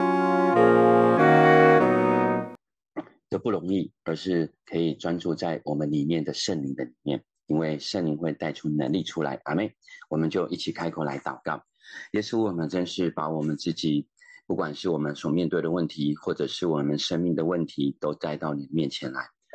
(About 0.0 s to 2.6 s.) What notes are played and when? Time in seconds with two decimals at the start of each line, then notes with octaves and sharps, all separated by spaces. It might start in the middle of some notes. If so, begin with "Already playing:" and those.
Already playing: F#3 C#4 F4
0.53 A#2 F3 A#3 C#4 G#4
1.16 D#3 A#3 C#4 F#4
1.79 A#2 F#3 B3 D#4